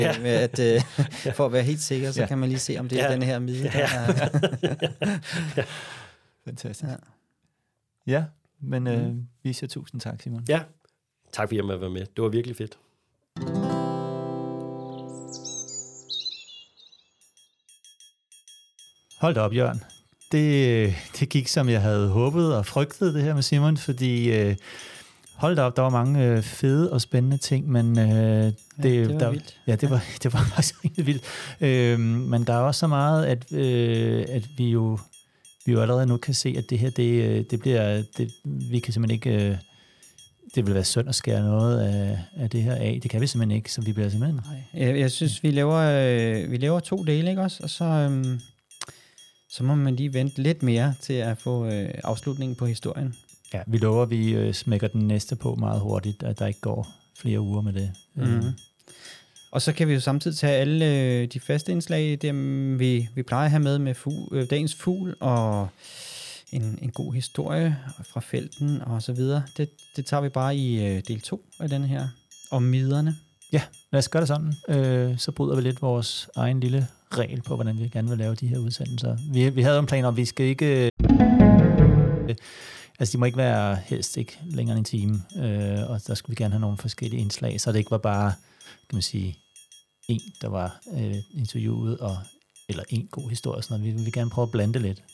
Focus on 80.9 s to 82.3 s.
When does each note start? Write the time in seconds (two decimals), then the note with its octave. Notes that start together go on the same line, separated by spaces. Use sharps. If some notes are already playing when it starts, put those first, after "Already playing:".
80.99 A#1 A2
81.09 B3 C#4
81.20 A3 B3
81.40 A#1 A2 F#3 G#3
81.58 D#3 F3
81.78 A#1 A2 D3 E3